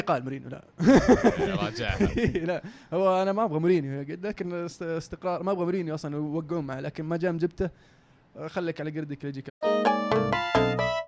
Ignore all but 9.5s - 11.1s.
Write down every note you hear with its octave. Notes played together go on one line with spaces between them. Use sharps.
G#3 A#3 D#4 D#5
C#5 D5 G5 G#5
C2 G#2 A3 A#3
F4 F5 A5 B5
B1 D3 C4 E4 A4 D#5
D5 E5 B5